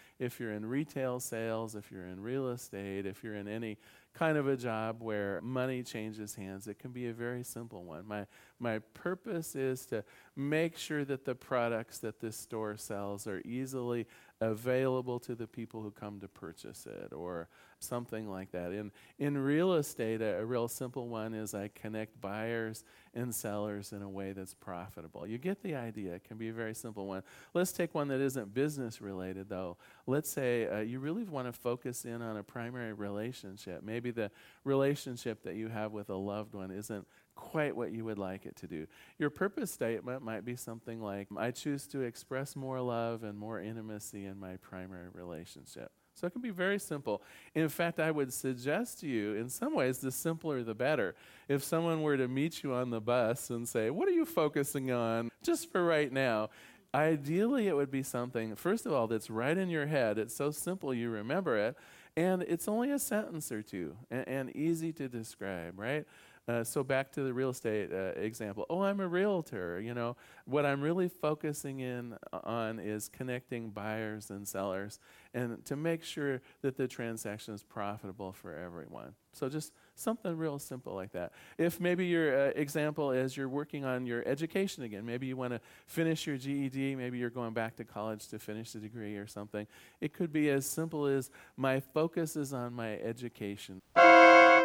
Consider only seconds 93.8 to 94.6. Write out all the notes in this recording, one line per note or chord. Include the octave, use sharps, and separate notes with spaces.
E4 C5 C#5 F5 F#5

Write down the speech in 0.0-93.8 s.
if you're in retail sales, if you're in real estate, if you're in any kind of a job where money changes hands, it can be a very simple one. My, my purpose is to make sure that the products that this store sells are easily available to the people who come to purchase it, or something like that. In, in real estate, a, a, real simple one is I connect buyers and sellers in a way that's profitable. You get the idea. It can be a very simple one. Let's take one that isn't business related, though. Let's say uh, you really want to focus in on a primary relationship. Maybe the relationship that you have with a loved one isn't quite what you would like it to do. Your purpose statement might be something like I choose to express more love and more intimacy in my primary relationship. So it can be very simple. In fact, I would suggest to you, in some ways, the simpler the better. If someone were to meet you on the bus and say, What are you focusing on just for right now? Ideally, it would be something, first of all, that's right in your head. It's so simple you remember it. And it's only a sentence or two and, and easy to describe, right? Uh, so back to the real estate uh, example. Oh, I'm a realtor. You know, what I'm really focusing in on is connecting buyers and sellers, and to make sure that the transaction is profitable for everyone. So just something real simple like that. If maybe your uh, example is you're working on your education again, maybe you want to finish your GED, maybe you're going back to college to finish the degree or something. It could be as simple as my focus is on my education.